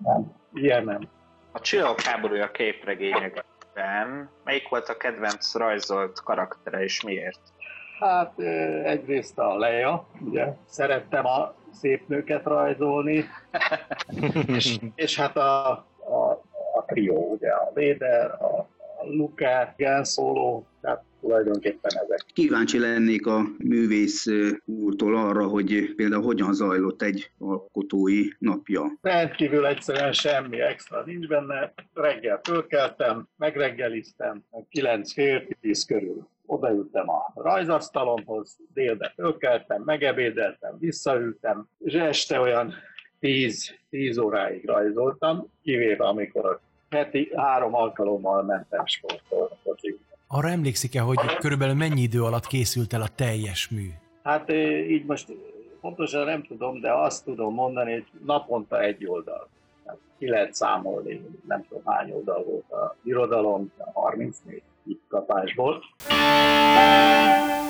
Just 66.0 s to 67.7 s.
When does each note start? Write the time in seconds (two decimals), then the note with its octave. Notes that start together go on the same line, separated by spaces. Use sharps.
66.11 A3 D4 D5
66.76 G5